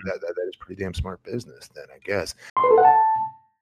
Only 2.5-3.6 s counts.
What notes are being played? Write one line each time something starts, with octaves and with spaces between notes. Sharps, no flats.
C6
B4
A4
F#5
A5